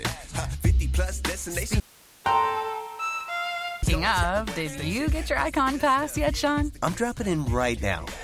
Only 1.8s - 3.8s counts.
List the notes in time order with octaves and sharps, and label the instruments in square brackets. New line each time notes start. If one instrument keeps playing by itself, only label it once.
[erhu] A4 [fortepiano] G5 A#5 C6
[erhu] E6
F5